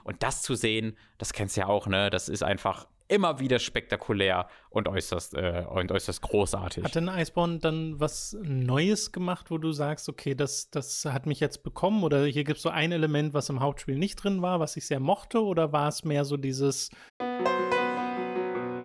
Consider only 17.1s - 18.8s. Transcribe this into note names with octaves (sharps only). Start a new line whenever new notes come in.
B3
F#3
C5
F#3
B4
B3
B3
F#3
F#3
B2